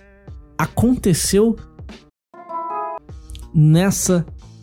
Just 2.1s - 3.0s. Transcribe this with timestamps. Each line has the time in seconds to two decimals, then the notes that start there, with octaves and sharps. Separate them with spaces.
2.34 F4
2.49 E4
2.70 G#4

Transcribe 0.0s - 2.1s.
aconteceu